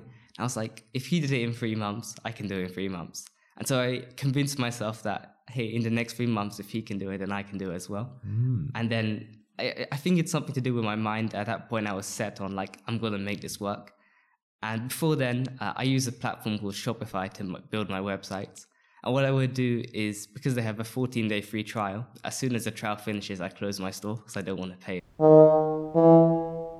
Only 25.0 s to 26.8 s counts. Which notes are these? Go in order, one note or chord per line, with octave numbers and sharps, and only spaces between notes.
D#3
E3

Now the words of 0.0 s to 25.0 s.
And I was like, if he did it in three months, I can do it in three months. And so I convinced myself that hey, in the next three months, if he can do it, then I can do it as well. And then I, I think it's something to do with my mind. At that point, I was set on like I'm gonna make this work. And before then, uh, I use a platform called Shopify to m- build my websites. And what I would do is because they have a 14 day free trial, as soon as the trial finishes, I close my store because I don't want to pay,